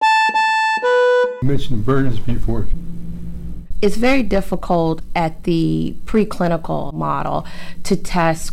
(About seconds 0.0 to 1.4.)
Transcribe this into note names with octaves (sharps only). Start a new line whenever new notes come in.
A5
A5
B4